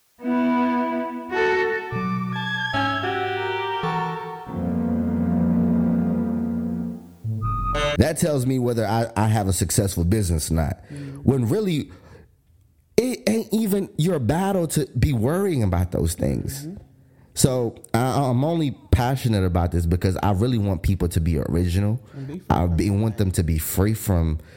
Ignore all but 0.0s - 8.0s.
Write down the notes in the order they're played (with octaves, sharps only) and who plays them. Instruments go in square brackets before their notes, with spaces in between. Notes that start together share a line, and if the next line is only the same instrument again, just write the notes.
[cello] B3 E4
F#4 A4
[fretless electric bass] B2 F#3 [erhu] D6
[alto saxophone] A5 [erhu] G#6
[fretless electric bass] G#2 [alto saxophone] C#4 [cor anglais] E5
[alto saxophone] F#4 [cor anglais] G4
[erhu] A#4
[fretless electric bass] E3 [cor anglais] F#4 [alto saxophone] A4
[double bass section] F2 E3 F3 G3 A#3 B3
[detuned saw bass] A2
[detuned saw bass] F#1 [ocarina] D#6
[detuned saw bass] F1
[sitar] D3 [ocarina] D5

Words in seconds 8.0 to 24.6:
That tells me whether I, I have a successful business or not. Mm. When really it ain't even your battle to be worrying about those things. So I, I'm only passionate about this because I really want people to be original. I be, want them to be free from